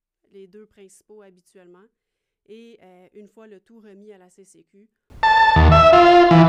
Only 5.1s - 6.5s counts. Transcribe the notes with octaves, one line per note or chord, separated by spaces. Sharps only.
A5
D#2
E5
F4
E3